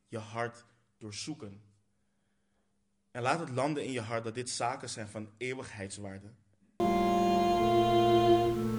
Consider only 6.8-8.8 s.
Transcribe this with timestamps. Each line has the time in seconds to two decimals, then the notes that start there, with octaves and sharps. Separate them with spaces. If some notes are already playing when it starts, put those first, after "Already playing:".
Already playing: A2 G3 A#3 F4
7.57 A#2 A3
8.50 A#2 A3